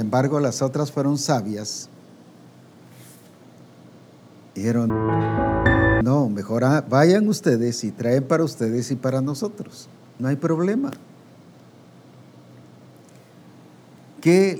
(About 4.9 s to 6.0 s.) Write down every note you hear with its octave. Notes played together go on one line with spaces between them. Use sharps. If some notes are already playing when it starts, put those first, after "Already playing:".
Already playing: A2
E3
A1
A1 A6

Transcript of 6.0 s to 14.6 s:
no, mejor vayan ustedes y traen para ustedes y para nosotros. No hay problema. ¿Qué